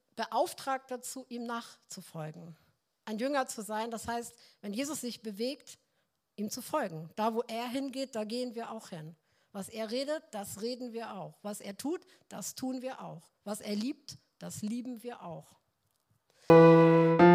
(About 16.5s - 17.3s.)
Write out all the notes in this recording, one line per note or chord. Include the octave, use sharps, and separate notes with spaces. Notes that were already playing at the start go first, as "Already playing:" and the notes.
Already playing: E3 B4
F3